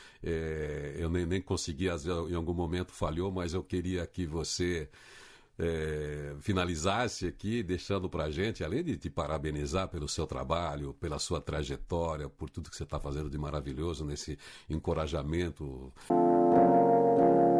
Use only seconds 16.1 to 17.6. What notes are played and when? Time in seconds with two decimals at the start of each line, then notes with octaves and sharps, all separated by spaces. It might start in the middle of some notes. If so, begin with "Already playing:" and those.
Already playing: D3 F3 A3 C4
16.52 C#3 F#3 A#3
17.16 C#3 F3 G#3